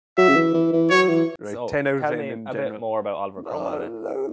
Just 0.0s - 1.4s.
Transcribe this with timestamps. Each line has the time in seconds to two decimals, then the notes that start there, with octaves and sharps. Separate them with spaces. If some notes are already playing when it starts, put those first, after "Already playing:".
0.17 F#3 E5
0.29 C#3
0.35 E3
0.54 E3
0.73 E3
0.90 F#3 C#5
1.09 E3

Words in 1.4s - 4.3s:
Right, So, ten out of tell ten me in a general. bit more about Oliver Uh, Cromwell. then.